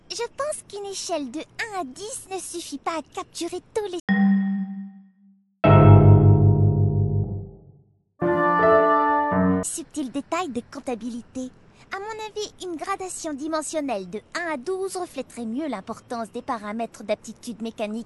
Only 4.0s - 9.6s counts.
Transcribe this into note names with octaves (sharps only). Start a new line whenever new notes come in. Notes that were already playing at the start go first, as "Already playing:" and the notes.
G3
G1 G#2 D#4 E5
F3 D4 D5
A4 E5
F#2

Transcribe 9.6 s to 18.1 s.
subtils détails de comptabilité. À mon avis, une gradation dimensionnelle de 1 à 12 reflèterait mieux l'importance des paramètres d'aptitude mécanique.